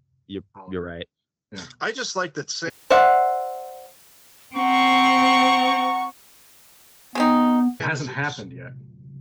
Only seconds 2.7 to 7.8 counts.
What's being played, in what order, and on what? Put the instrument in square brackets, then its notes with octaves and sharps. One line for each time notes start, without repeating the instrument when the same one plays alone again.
[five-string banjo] C5 D5 E5 F#5
[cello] C4 [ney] F#5 [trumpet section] A#5 C#6
[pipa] G#3 C4 D#4 [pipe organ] B3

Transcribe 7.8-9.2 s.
It hasn't is- happened yet.